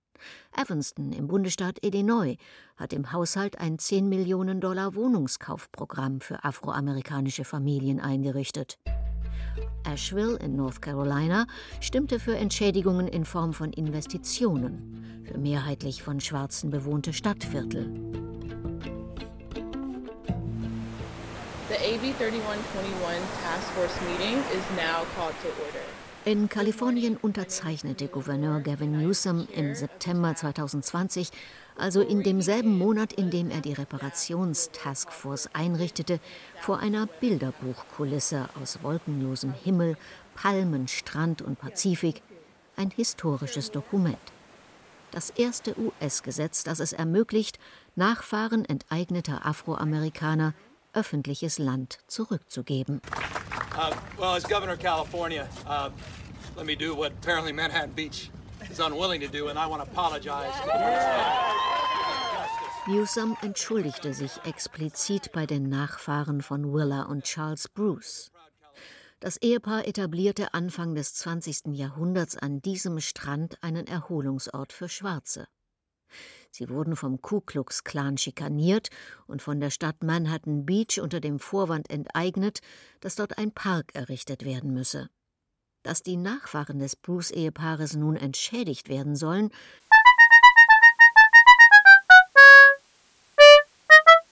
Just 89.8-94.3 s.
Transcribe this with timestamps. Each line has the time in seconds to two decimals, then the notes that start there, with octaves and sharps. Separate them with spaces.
89.92 A5
90.05 B5
90.19 A#5
90.31 A#5
90.44 B5
90.57 A#5
90.70 A5
90.82 A#5
91.00 A#5
91.17 A5
91.34 A#5
91.47 B5
91.60 A#5
91.72 G#5
91.86 G5
92.10 F#5
92.37 C#5
93.39 D5
93.91 D#5
94.08 E5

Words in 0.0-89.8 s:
Evanston im Bundesstaat Illinois hat im Haushalt ein 10 Millionen Dollar Wohnungskaufprogramm für afroamerikanische Familien eingerichtet. Asheville in North Carolina stimmte für Entschädigungen in Form von Investitionen für mehrheitlich von Schwarzen bewohnte Stadtviertel. The AB 3121 Task Force meeting is now called to order. In Kalifornien unterzeichnete Gouverneur Gavin Newsom im September 2020, also in demselben Monat, in dem er die Reparationstaskforce einrichtete, vor einer Bilderbuchkulisse aus wolkenlosem Himmel, Palmen, Strand und Pazifik, ein historisches Dokument. Das erste US-Gesetz, das es ermöglicht, Nachfahren enteigneter Afroamerikaner öffentliches Land zurückzugeben. Uh, well, as Governor California, uh, let me do what apparently Manhattan Beach is unwilling to do, and I want to apologize. Newsom entschuldigte sich explizit bei den Nachfahren von Willa und Charles Bruce. Das Ehepaar etablierte Anfang des 20. Jahrhunderts an diesem Strand einen Erholungsort für Schwarze. Sie wurden vom Ku Klux Klan schikaniert und von der Stadt Manhattan Beach unter dem Vorwand enteignet, dass dort ein Park errichtet werden müsse. Dass die Nachfahren des Bruce-Ehepaares nun entschädigt werden sollen,